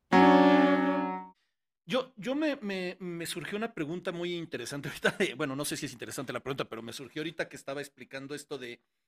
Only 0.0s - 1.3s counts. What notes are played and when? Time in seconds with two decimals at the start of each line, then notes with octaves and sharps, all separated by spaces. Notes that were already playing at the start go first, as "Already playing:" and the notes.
0.13 F#3 C#4 D4